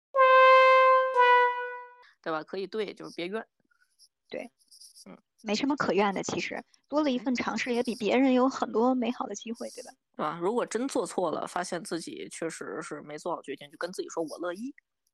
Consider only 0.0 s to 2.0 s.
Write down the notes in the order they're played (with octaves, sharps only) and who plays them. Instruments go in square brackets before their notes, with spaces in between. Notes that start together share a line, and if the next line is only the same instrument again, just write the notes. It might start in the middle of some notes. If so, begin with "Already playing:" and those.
[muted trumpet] C5
B4